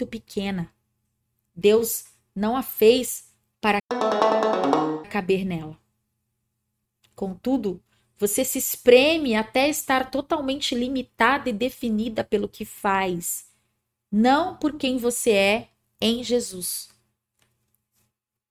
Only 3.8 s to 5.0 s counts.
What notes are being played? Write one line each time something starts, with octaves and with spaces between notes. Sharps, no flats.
B3
A3
G#3
A3
A3
A3
F#3
C#3
D#3